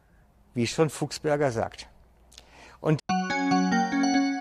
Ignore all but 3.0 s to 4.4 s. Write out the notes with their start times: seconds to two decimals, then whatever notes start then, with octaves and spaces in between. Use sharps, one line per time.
3.09 F#3 F#5
3.30 C#4 G#5
3.51 F#3 F#5
3.72 A#3 G5
3.92 C#4
4.03 F#5
4.14 C#4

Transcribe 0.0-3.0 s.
wie schon Fuchsberger sagt. Und